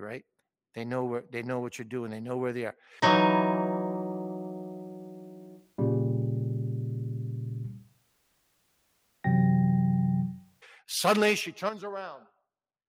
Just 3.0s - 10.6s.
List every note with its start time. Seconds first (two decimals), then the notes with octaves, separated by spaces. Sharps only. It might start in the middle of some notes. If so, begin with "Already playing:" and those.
3.02 E3 F#3 D#4
5.78 A#2 C#3 G3
9.24 F#2 C3 E3 F#3 G5 A#6